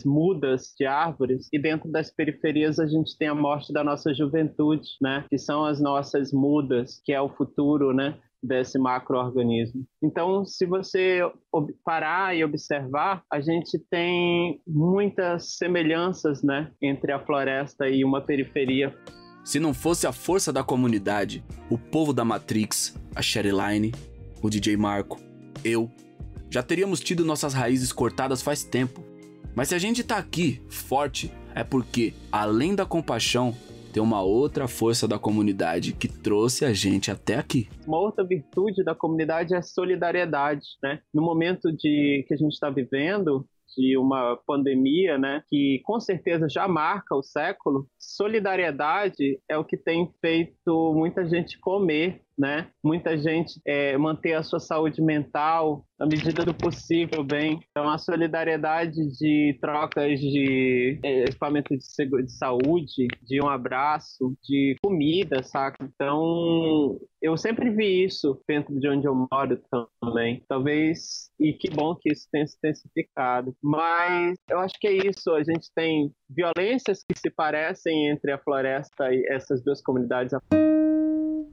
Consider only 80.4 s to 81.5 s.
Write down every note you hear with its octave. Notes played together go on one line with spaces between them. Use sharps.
D#4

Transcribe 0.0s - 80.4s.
mudas de árvores e dentro das periferias a gente tem a morte da nossa juventude, né? Que são as nossas mudas, que é o futuro, né? desse macroorganismo. Então, se você parar e observar, a gente tem muitas semelhanças, né, entre a floresta e uma periferia. Se não fosse a força da comunidade, o povo da Matrix, a Sherryline, o DJ Marco, eu, já teríamos tido nossas raízes cortadas faz tempo. Mas se a gente tá aqui, forte, é porque, além da compaixão, tem uma outra força da comunidade que trouxe a gente até aqui. Uma outra virtude da comunidade é a solidariedade, né? No momento de que a gente está vivendo, de uma pandemia, né, que com certeza já marca o século, solidariedade é o que tem feito muita gente comer, né? Muita gente é, manter a sua saúde mental na medida do possível bem. Então, a solidariedade de trocas de é, equipamento de, de saúde, de um abraço, de comida, saca? Então, eu sempre vi isso dentro de onde eu moro também. Talvez, e que bom que isso tenha se intensificado. Mas eu acho que é isso. A gente tem violências que se parecem entre a floresta e essas duas comunidades, a